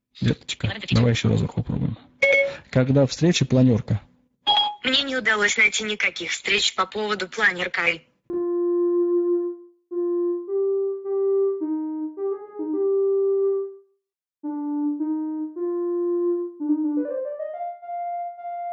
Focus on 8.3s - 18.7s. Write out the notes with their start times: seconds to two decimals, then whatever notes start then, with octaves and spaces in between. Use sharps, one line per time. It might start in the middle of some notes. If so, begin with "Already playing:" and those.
Already playing: F4
9.91 F4
10.48 G4
11.04 G4
11.61 D#4
12.17 G4
12.31 G#4
12.45 G#4
12.59 D#4
12.73 G4
14.43 D4
14.99 D#4
15.56 F4
16.60 D4
16.69 D#4
16.83 D4
16.97 B4
17.05 D5
17.10 C5
17.25 D5
17.39 D#5
17.54 F5
17.82 F5
18.38 F5